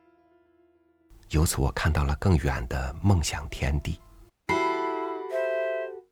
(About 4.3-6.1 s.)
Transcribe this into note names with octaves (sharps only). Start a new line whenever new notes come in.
E4 F#4 G4 A4 B5 C7
C5 E5